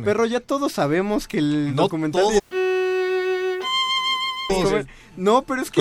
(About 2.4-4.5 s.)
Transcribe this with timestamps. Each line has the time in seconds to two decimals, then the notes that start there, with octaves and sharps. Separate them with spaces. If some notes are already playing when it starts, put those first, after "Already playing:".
2.52 F#4
3.63 C6